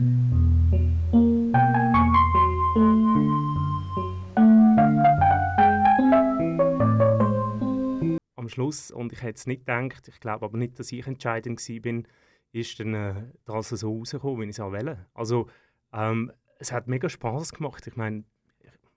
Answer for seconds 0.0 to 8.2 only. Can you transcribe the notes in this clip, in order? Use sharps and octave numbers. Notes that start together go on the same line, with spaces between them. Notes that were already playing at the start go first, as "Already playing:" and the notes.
Already playing: B2
E2
F#3
A#3
B2 G5
G#5
E2 C#6
C6
F#3
A3
D3
F#2
F#3
A3 F#5
D3 F5
F5
F#2 G5
F#5
G#3 G5
G#5
C4
E5
E3
C#5
A2 D5
C#5
G#3 C5
C4
E3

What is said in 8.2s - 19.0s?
am Schluss, und ich hätte es nicht gedacht, ich glaube aber nicht, dass ich entscheidend war, ist dann äh, das so rausgekommen, wie ich es auch wollte. Also ähm, es hat mega Spaß gemacht. Ich meine, ich